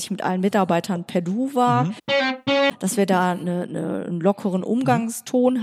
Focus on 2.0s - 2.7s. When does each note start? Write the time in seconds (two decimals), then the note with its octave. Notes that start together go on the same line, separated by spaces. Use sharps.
2.09 C#4
2.20 C4
2.48 C#4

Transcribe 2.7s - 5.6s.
dass wir da eine, eine, einen lockeren Umgangston